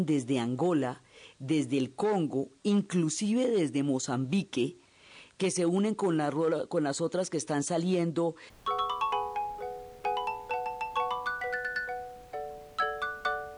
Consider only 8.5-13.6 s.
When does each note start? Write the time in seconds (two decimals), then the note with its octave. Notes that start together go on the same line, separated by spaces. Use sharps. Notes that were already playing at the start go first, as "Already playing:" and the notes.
8.66 G#4 B4 F#5 C#6 E6
8.79 C#6 E6
8.90 B5 D6
9.01 A5 C#6
9.12 G#4 B4 F#5 G#5 B5
9.36 G#5
9.58 G#4 B4 F#5
10.04 G#4 B4 F#5 G#5
10.17 B5
10.27 A5
10.50 B4 A5
10.54 F#5
10.66 A5
10.81 A5
10.96 B4 A5 C#6
11.00 F#5
11.11 B5 D6
11.26 D6 F#6
11.41 B4 F#5 B6
11.53 F#6 A6
11.65 F#6 A6
11.76 F#6 A6
11.88 B4 F#5
12.33 A4 D5 F#5
12.79 A4 D5 F#5 E6 G#6
13.02 D6 F#6
13.25 A4 D5 F#5 D6 F#6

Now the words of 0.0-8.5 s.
desde Angola, desde el Congo, inclusive desde Mozambique, que se unen con, la con las otras que están saliendo